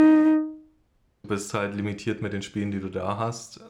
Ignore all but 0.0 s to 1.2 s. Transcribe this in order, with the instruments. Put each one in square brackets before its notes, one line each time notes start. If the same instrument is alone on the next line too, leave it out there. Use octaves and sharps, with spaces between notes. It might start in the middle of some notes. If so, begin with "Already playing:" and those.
Already playing: [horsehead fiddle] D#4